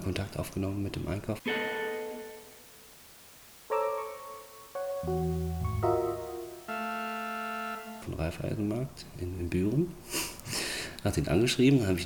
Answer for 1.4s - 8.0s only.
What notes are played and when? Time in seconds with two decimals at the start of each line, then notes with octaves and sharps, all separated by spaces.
1.46 B3 G#4 A4 D#5 F#5
3.70 A4 C5 C#5 A#5 D6 E6
3.98 C#6
4.75 C#5 F#5
5.03 E2 F#4
5.61 G#1 D2 C#6
5.83 F4 F#4 A#4 D#5 E5
6.68 A3 E5 F5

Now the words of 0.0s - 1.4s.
Kontakt aufgenommen mit dem Einkauf